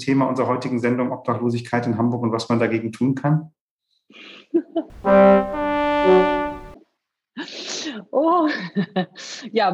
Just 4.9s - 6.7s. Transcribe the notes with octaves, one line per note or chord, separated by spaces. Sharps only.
G3 C4
D4
F#3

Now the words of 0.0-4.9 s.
Thema unserer heutigen Sendung Obdachlosigkeit in Hamburg und was man dagegen tun kann?